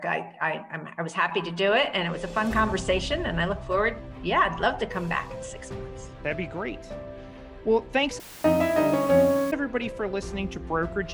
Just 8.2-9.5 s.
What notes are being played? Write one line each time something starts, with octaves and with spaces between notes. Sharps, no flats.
F2 D#4 D#5
E4 E5
D3 G3 D#4 D#5
C#4 C#5
F2 C#4 C#5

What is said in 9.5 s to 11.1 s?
everybody for listening to Brokerage